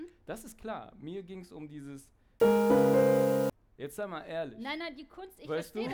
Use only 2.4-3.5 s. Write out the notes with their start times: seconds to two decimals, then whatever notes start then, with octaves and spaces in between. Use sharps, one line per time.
2.41 G#3 A#4
2.70 C#3 B4
2.93 C5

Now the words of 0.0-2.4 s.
Mhm. Das ist klar. Mir ging es um dieses.